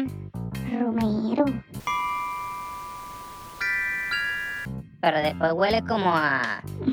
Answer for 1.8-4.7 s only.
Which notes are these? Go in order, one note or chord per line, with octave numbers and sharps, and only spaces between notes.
B5 D6 C7 D7
F6 G6 A6 B6 D7
F6 G#6 F7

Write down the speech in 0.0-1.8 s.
romero.